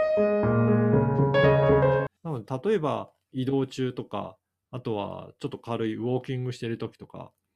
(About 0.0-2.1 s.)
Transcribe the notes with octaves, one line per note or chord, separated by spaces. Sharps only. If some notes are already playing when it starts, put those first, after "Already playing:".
Already playing: D#5
G#3
A#2
G#3
C#3
C#3
C#5
C#3 D#5
C#5
C#3
C5